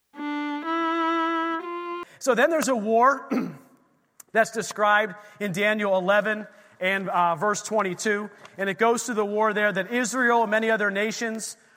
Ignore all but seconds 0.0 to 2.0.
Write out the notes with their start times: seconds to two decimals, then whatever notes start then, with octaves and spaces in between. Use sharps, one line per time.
0.16 D4
0.65 E4
1.65 F4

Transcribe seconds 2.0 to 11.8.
So then there's a war that's described in Daniel 11 and uh, verse 22. And it goes to the war there that Israel and many other nations